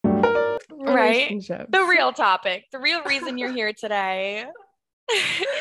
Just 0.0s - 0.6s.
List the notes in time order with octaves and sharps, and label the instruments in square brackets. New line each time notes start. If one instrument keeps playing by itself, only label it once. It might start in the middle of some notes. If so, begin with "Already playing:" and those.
[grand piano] G2 F#3 A3 D4 G4
[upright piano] A#4
D5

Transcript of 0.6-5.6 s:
Right. the real topic, the real reason you're here today.